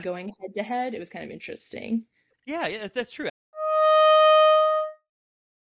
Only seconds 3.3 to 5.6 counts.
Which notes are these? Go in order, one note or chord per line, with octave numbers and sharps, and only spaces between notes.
D#5